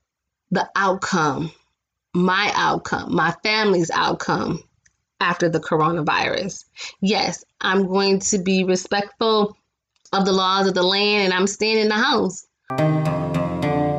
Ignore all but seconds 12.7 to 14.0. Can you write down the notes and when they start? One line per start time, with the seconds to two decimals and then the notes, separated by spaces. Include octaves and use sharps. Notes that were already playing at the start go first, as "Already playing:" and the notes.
Already playing: C3 G4
12.78 D#3
13.05 F2
13.34 F2
13.62 D3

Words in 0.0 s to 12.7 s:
the outcome, my outcome, my family's outcome after the coronavirus. Yes, I'm going to be respectful of the laws of the land and I'm staying in the house.